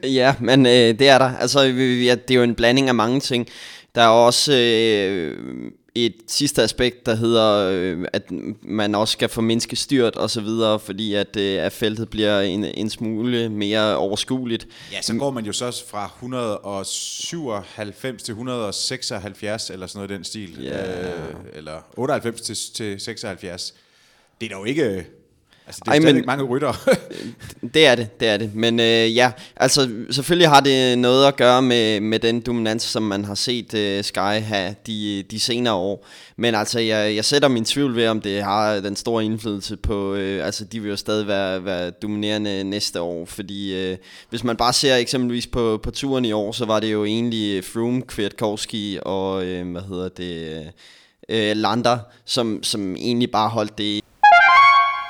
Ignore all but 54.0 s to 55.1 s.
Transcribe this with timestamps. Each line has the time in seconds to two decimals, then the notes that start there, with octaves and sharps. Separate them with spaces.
54.23 G#5
54.32 F5
54.40 G5
54.48 C6
54.57 C#6